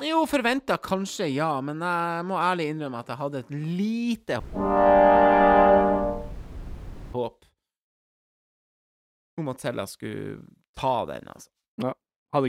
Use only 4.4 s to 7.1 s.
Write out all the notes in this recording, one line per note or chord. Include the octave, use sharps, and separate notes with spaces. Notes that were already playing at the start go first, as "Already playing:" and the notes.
G3 G#3 A#3 D4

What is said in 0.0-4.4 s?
Jo, forventa kanskje, ja, men jeg må ærlig innrømme at jeg hadde et lite